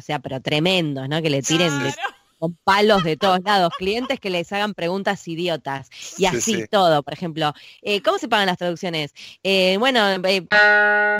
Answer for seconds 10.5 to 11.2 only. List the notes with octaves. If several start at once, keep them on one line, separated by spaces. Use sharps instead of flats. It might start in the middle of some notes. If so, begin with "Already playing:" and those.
G#3